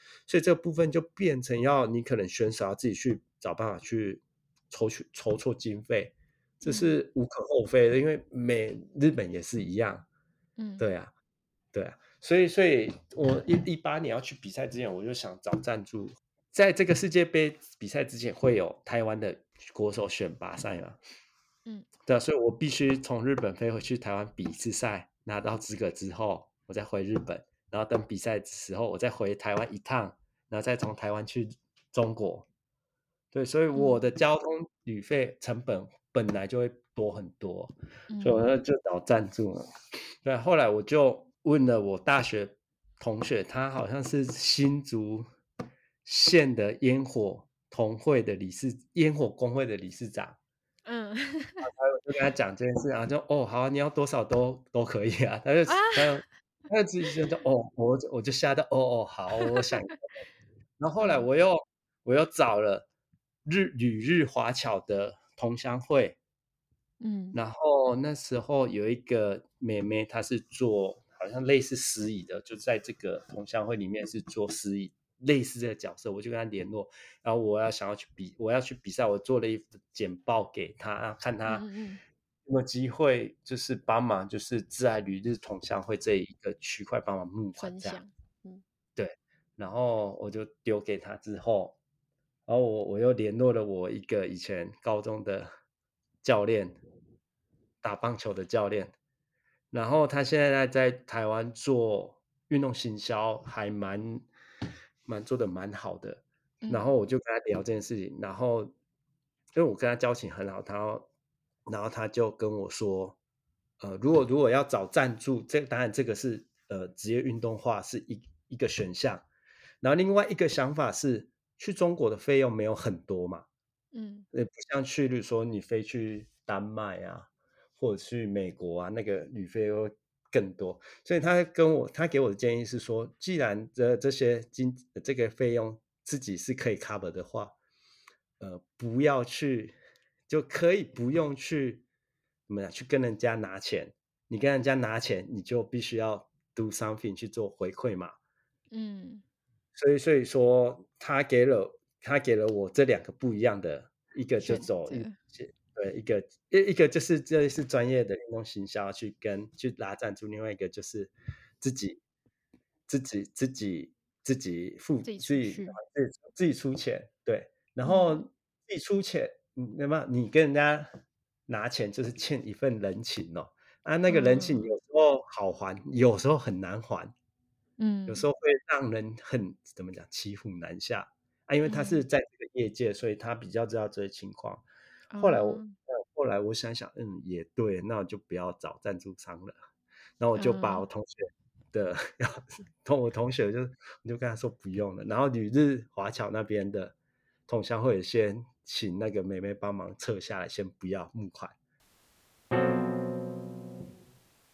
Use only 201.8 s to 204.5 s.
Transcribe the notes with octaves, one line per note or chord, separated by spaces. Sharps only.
B2 F3 F#3 C4 F#4 A4